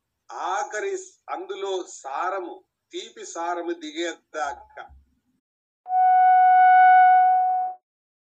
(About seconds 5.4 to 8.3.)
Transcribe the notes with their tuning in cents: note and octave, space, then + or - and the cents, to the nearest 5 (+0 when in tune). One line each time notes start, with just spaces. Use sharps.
F#5 +0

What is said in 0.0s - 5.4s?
ఆఖరి అందులో సారము తీపి సారము దిగేదాకా.